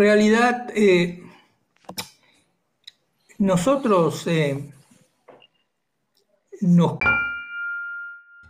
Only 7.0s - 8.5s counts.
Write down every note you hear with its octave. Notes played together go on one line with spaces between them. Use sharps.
F6 D7